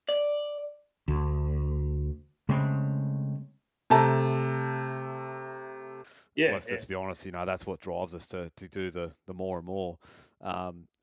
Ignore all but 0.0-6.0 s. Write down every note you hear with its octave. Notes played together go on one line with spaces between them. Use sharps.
D5
D2
C#3 G#3 A3 C4
C3 A3 A5 A#5